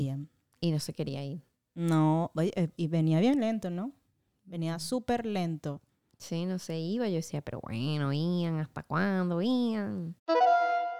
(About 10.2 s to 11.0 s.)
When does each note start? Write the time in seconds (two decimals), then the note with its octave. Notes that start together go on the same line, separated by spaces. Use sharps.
10.29 E4
10.35 B4
10.40 F#5
10.46 F5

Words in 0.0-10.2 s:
Ian. y no se quería ir. No, eh, y venía bien lento, ¿no? Venía súper lento. Sí, no se iba. Yo decía, pero bueno, Ian, ¿hasta cuándo, Ian?